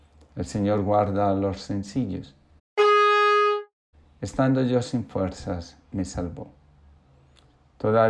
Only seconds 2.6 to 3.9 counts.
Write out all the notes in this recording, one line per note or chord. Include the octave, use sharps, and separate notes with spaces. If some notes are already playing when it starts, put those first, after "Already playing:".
G#4